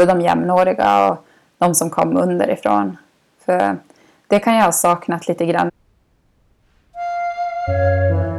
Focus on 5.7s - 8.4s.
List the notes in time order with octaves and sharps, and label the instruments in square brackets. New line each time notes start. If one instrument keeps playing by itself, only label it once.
[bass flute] F5
[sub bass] F#2 [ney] C#5
[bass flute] E3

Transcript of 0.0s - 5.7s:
de jämnåriga och de som kom underifrån. För det kan jag ha saknat lite grann